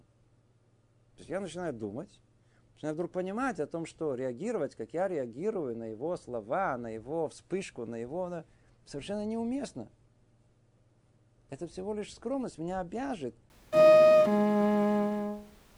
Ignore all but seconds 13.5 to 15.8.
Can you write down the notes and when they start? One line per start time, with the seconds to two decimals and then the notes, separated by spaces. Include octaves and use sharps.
13.74 D#5
14.30 G#3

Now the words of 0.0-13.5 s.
То есть я начинаю думать, начинаю вдруг понимать о том, что реагировать, как я реагирую на его слова, на его вспышку, на его... На... совершенно неуместно. Это всего лишь скромность меня обяжет.